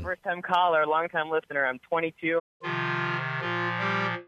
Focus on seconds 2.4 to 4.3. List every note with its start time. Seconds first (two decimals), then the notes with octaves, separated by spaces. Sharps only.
2.63 C3 D#3 F3 F4
3.40 A#2 F3 F4
3.79 G3 G4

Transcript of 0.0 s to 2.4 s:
First time caller, long time listener. I'm 22.